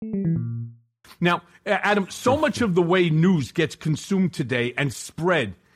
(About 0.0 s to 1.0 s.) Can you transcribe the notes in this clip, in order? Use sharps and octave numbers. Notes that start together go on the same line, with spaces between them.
A3
G3
E3
A#2